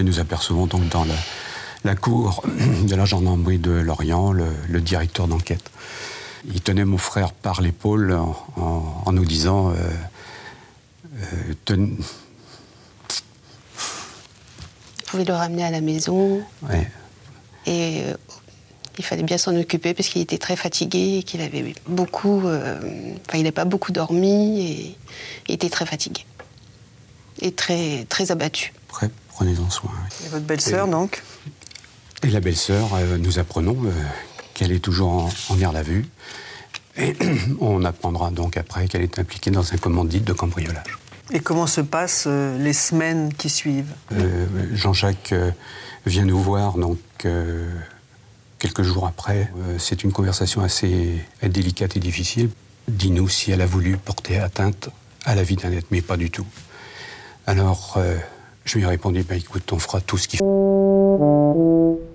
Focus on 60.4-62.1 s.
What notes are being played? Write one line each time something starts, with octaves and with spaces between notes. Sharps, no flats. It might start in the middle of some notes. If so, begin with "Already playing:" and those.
Already playing: G3
D3
E3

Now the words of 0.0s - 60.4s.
Et nous apercevons donc dans la, cour de la gendarmerie de Lorient le, directeur d'enquête. Il tenait mon frère par l'épaule en, nous disant euh, euh, Vous pouvez le ramener à la maison. Ouais. Et euh, il fallait bien s'en occuper parce qu'il était très fatigué et qu'il avait beaucoup. Euh, enfin, il n'a pas beaucoup dormi et il était très fatigué. Et très, très abattu. Prenez-en soin. Et votre belle-sœur, donc? Et la belle-sœur, euh, nous apprenons euh, qu'elle est toujours en, garde à vue. Et on apprendra donc après qu'elle est impliquée dans un commandite de cambriolage. Et comment se passent les semaines qui suivent? Jean-Jacques vient nous voir donc Quelques jours après, euh, c'est une conversation assez délicate et difficile. Dis-nous si elle a voulu porter atteinte à la vie d'Annette, mais pas du tout. Alors, euh, je lui ai répondu, bah, écoute, on fera tout ce qu'il